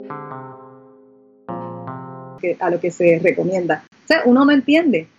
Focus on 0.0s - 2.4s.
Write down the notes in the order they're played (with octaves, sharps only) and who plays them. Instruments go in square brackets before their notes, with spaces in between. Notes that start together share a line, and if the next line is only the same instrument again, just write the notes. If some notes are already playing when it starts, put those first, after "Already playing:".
Already playing: [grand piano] G#3 C4 G4
[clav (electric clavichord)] D3
C3
[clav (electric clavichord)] A#2 [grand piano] F3 G#3 C4
[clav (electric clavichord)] C3